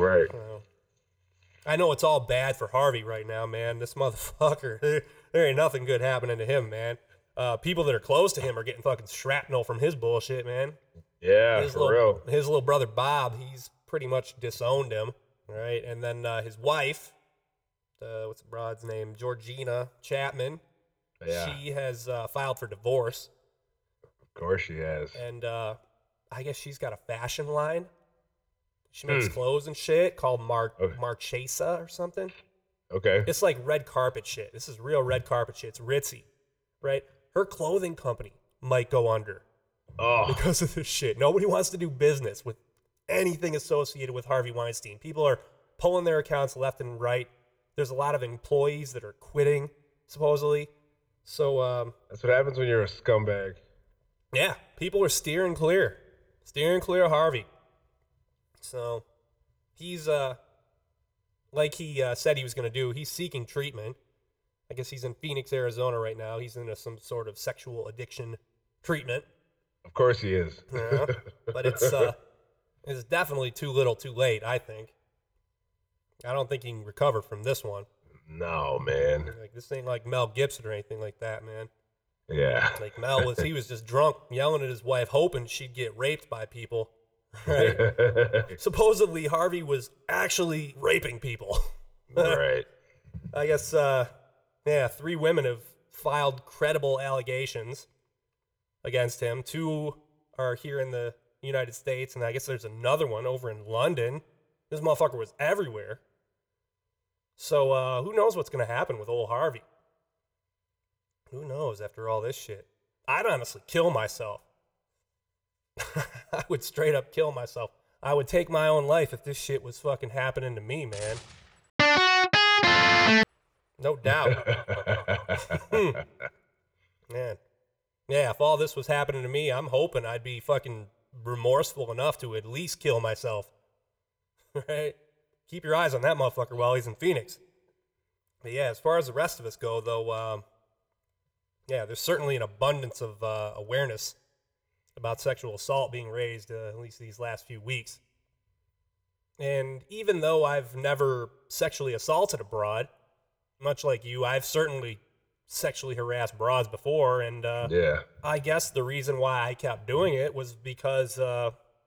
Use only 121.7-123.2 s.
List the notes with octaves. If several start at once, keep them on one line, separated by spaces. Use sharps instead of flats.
D4
F#4
G#4
F4 A4
A3